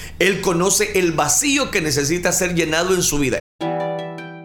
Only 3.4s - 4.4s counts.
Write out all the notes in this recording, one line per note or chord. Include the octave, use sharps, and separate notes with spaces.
E3 G3 B3 E5
D5
E5
G5